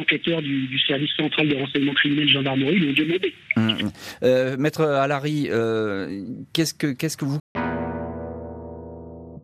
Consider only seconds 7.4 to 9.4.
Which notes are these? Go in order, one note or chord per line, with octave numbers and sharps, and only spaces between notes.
E2 A#2 A#3 B3 B4 F#5